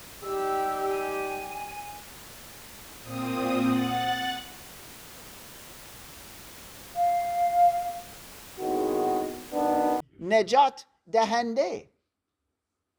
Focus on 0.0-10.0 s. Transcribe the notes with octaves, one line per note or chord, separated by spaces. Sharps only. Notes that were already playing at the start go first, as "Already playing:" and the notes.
G3 D#4 G4 E6
G#5
A#2 C4 D#6
F#5 F#6 A6
F5
G#1 A2 D#3 G#3 B3 F#4
F#2 D#3 B3 D4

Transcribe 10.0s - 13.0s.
نجات دهنده.